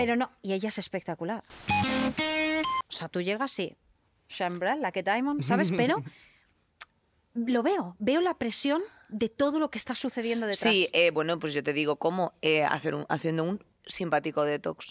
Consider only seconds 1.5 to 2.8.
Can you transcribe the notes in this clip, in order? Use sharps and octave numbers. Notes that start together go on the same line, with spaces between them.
G2 G#5
D2 C4
D#4
C6